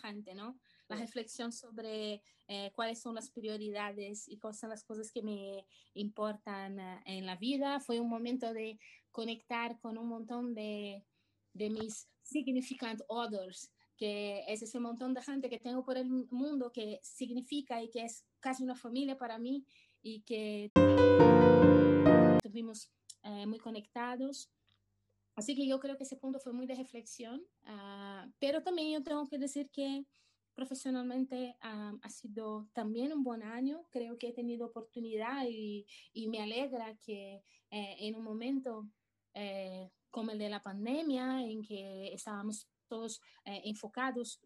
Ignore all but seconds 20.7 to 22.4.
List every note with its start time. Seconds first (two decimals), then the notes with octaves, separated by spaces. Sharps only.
20.76 G2 C5
20.97 B4
21.19 D3 F3 A#3 A#4
21.41 B4
21.62 G2 C5
22.06 D3 F3 A#3 D#5